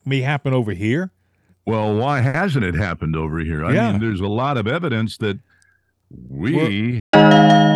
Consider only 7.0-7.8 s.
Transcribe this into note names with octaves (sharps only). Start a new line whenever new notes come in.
D#3 G#3 D#4 D#5
F5
F5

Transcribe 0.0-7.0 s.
may happen over here? Well, why hasn't it happened over here? I Yeah. mean, there's a lot of evidence that we